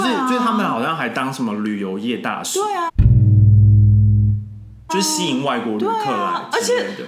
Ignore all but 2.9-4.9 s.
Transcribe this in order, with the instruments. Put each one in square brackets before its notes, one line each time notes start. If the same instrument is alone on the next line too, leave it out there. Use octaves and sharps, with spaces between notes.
[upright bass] B1 G#2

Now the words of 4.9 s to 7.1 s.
就是吸引外国旅对客啊，来而且。